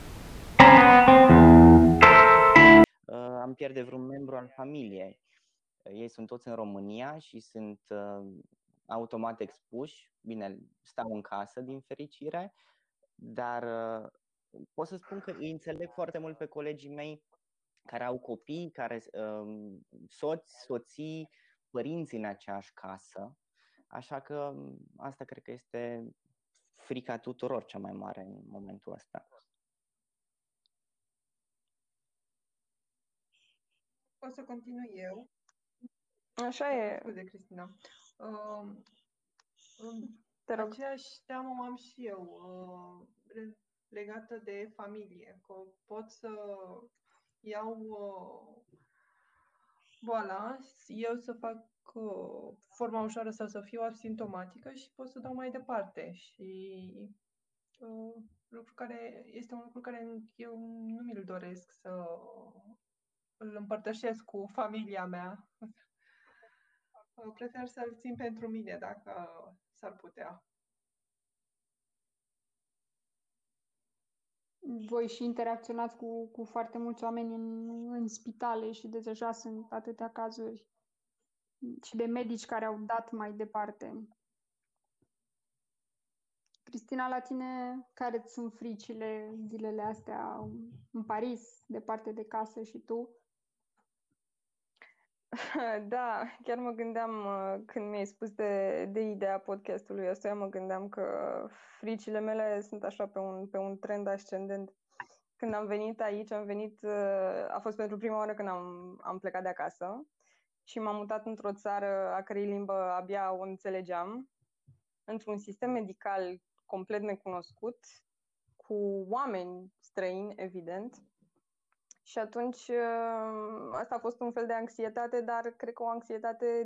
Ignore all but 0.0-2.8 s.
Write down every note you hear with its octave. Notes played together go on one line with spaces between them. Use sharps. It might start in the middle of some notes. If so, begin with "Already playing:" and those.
C4 C#4 C5 A#5 B5
B3
C4
E2
A4 A#4 C5 E5
D2 E4 B5